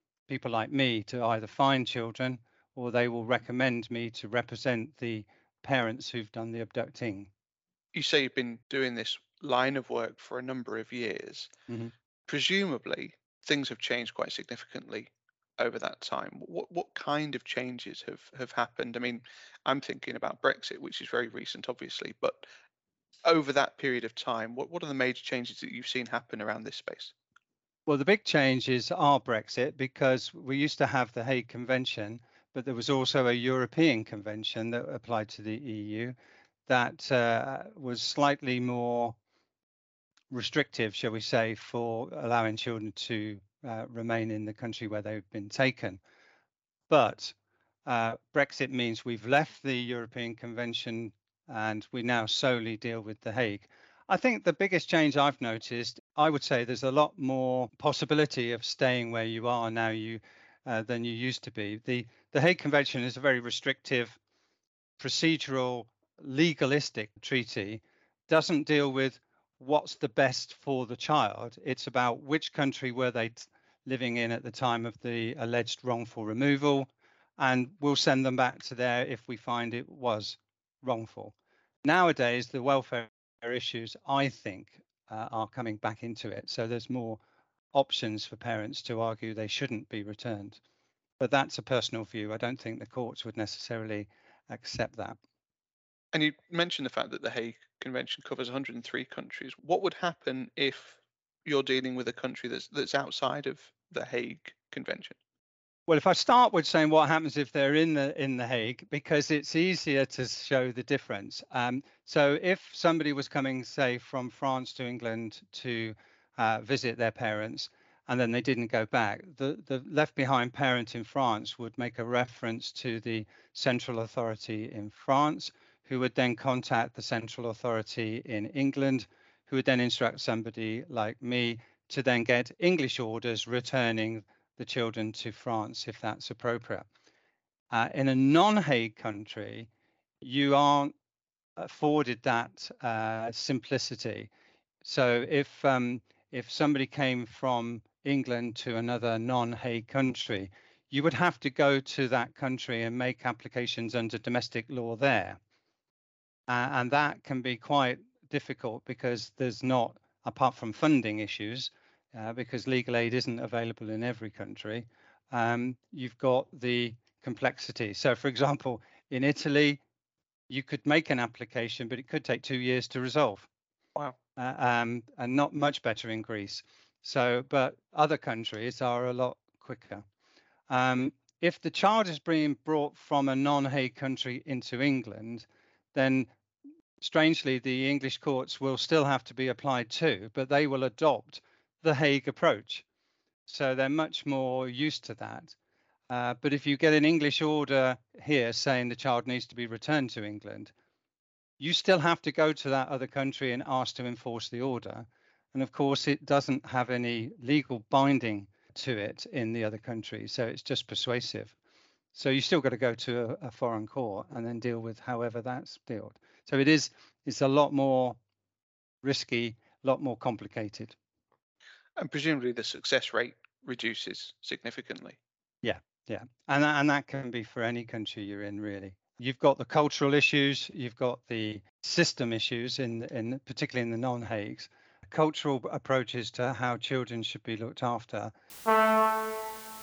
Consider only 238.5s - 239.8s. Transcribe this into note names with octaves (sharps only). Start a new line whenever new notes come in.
A3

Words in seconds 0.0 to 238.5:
people like me to either find children or they will recommend me to represent the parents who've done the abducting. You say you've been doing this line of work for a number of years. Mm-hmm. Presumably, things have changed quite significantly over that time. What what kind of changes have have happened? I mean, I'm thinking about Brexit, which is very recent, obviously, but over that period of time, what what are the major changes that you've seen happen around this space? Well, the big changes are Brexit because we used to have the Hague Convention, but there was also a European Convention that applied to the EU that uh, was slightly more restrictive, shall we say, for allowing children to uh, remain in the country where they've been taken. But uh, Brexit means we've left the European Convention and we now solely deal with The Hague. I think the biggest change I've noticed, I would say there's a lot more possibility of staying where you are now you uh, than you used to be. The the Hague Convention is a very restrictive, procedural, legalistic treaty. Doesn't deal with what's the best for the child. It's about which country were they t- living in at the time of the alleged wrongful removal, and we'll send them back to there if we find it was wrongful. Nowadays, the welfare issues, I think, uh, are coming back into it. So there's more options for parents to argue they shouldn't be returned. But that's a personal view. I don't think the courts would necessarily accept that. And you mentioned the fact that the Hague Convention covers 103 countries. What would happen if you're dealing with a country that's that's outside of the Hague Convention? Well, if I start with saying what happens if they're in the in the Hague, because it's easier to show the difference. Um, so, if somebody was coming, say, from France to England to uh, visit their parents, and then they didn't go back, the the left behind parent in France would make a reference to the central authority in France, who would then contact the central authority in England, who would then instruct somebody like me to then get English orders returning the children to France if that's appropriate. Uh, in a non Hague country, you aren't afforded that uh, simplicity. So if um, if somebody came from England to another non Hague country, you would have to go to that country and make applications under domestic law there. Uh, and that can be quite difficult because there's not, apart from funding issues, uh, because legal aid isn't available in every country. Um, you've got the complexity. So, for example, in Italy, you could make an application, but it could take two years to resolve. Wow. Uh, um, and not much better in Greece. So, but other countries are a lot quicker. Um, if the child is being brought from a non Hague country into England, then strangely, the English courts will still have to be applied to, but they will adopt the Hague approach. So they're much more used to that. Uh, but if you get an English order here saying the child needs to be returned to England, you still have to go to that other country and ask to enforce the order. And of course, it doesn't have any legal binding to it in the other country. So it's just persuasive. So you still got to go to a, a foreign court and then deal with however that's dealt. So it is it's a lot more risky, a lot more complicated and presumably the success rate reduces significantly. Yeah, yeah, and that, and that can be for any country you're in, really. You've got the cultural issues, you've got the system issues, in in particularly in the non-Hagues. Cultural approaches to how children should be looked after